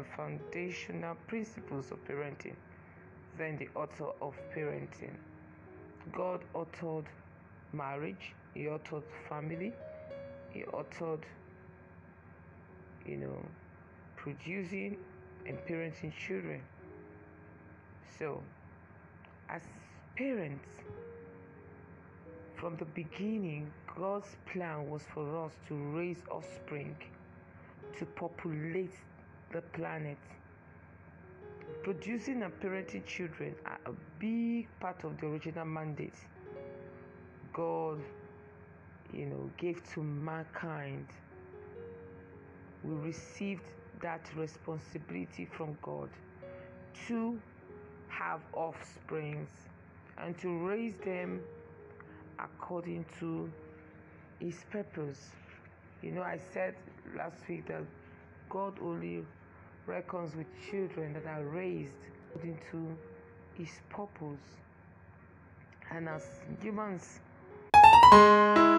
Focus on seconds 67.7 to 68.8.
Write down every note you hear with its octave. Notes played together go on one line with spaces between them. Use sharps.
G#5
A5
A#5
B5
G#3 C6
E4